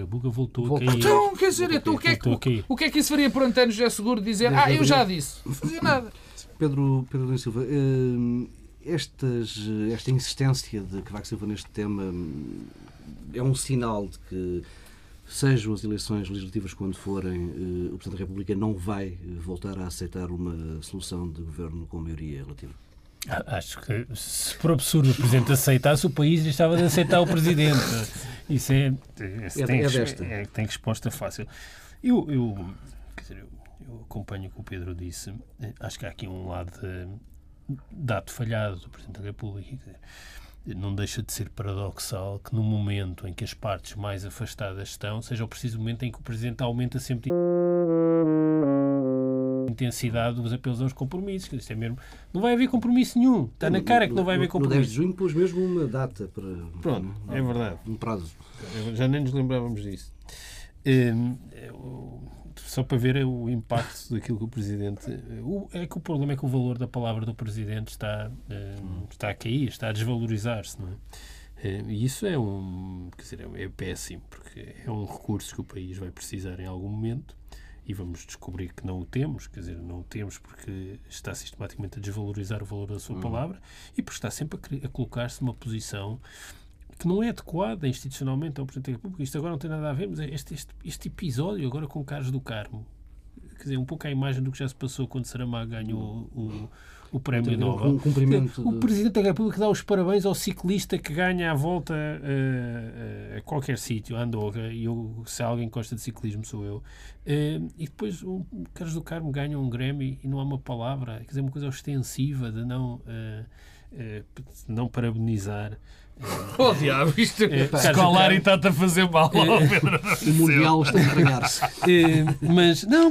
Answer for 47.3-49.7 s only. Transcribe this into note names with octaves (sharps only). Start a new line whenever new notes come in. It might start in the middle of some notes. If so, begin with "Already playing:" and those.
Already playing: F3
E3
D#3
C#3
C3